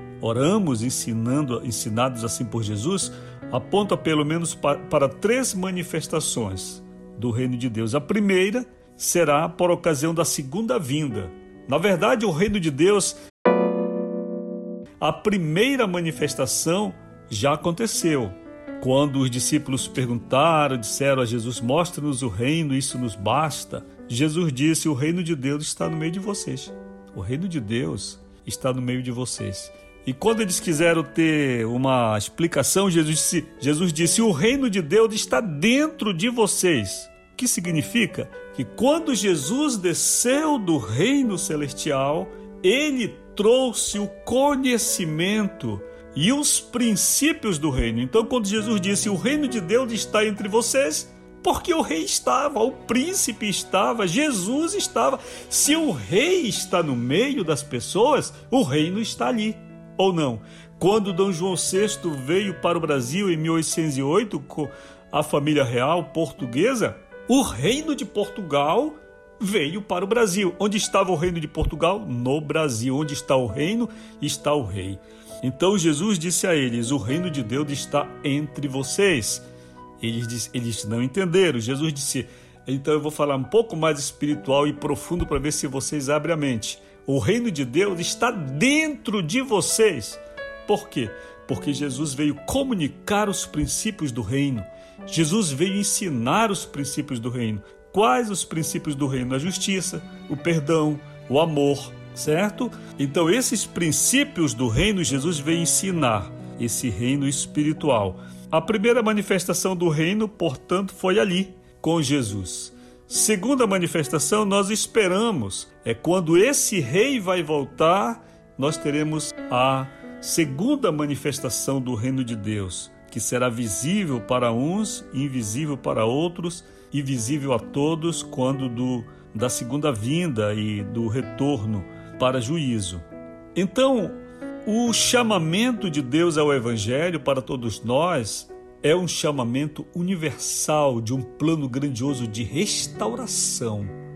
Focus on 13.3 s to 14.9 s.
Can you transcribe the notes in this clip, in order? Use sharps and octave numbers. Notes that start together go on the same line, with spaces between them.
F#3 A3 B3 F4 B4 D5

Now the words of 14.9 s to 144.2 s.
a primeira manifestação já aconteceu. Quando os discípulos perguntaram, disseram a Jesus: Mostra-nos o reino, isso nos basta. Jesus disse: O reino de Deus está no meio de vocês. O reino de Deus está no meio de vocês. E quando eles quiseram ter uma explicação, Jesus disse: Jesus disse O reino de Deus está dentro de vocês. O que significa? Que quando Jesus desceu do reino celestial, ele trouxe o conhecimento e os princípios do reino. Então, quando Jesus disse: O reino de Deus está entre vocês, porque o rei estava, o príncipe estava, Jesus estava. Se o rei está no meio das pessoas, o reino está ali, ou não? Quando Dom João VI veio para o Brasil em 1808 com a família real portuguesa, o reino de Portugal veio para o Brasil. Onde estava o reino de Portugal? No Brasil. Onde está o reino? Está o rei. Então Jesus disse a eles: O reino de Deus está entre vocês. Eles, eles não entenderam. Jesus disse: Então eu vou falar um pouco mais espiritual e profundo para ver se vocês abrem a mente. O reino de Deus está dentro de vocês. Por quê? Porque Jesus veio comunicar os princípios do reino. Jesus veio ensinar os princípios do reino. Quais os princípios do reino? A justiça, o perdão, o amor, certo? Então, esses princípios do reino, Jesus veio ensinar esse reino espiritual. A primeira manifestação do reino, portanto, foi ali, com Jesus. Segunda manifestação, nós esperamos, é quando esse rei vai voltar, nós teremos a segunda manifestação do reino de Deus, que será visível para uns, invisível para outros e visível a todos quando do, da segunda vinda e do retorno para juízo. Então, o chamamento de Deus ao Evangelho para todos nós é um chamamento universal de um plano grandioso de restauração.